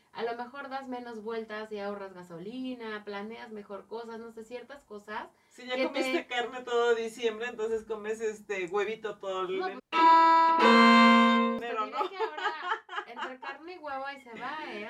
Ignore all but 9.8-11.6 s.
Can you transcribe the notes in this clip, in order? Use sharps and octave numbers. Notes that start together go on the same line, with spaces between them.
E4
A#3 C5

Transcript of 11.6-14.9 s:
te enero, diré ¿no? que ahora entre carne y huevo ahí se va, ¿eh?